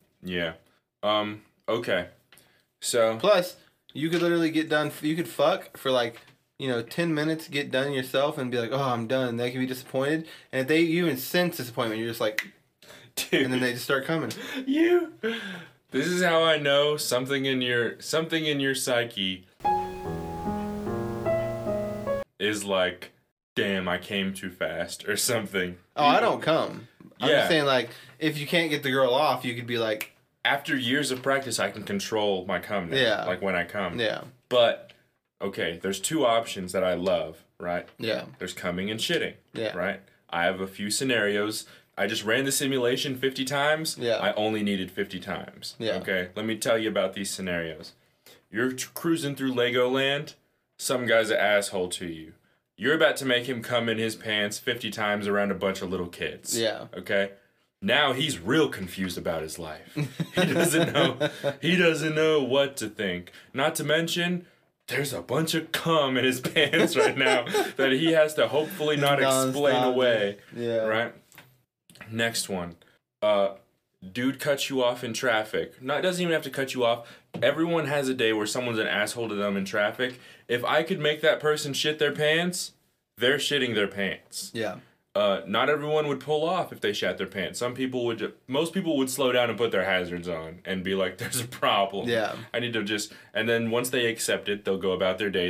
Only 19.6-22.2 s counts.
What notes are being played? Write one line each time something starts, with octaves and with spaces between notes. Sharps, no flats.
F#3 G#5
E2
G#3
A#2
A#2 E5
G#3 D#5
C#5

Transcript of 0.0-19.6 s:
Yeah. Um. Okay. So Plus, you could literally get done. You could fuck for like you know ten minutes, get done yourself, and be like, "Oh, I'm done." They can be disappointed, and if they even sense disappointment, you're just like, dude, and then they just start coming. you. This is how I know something in your something in your psyche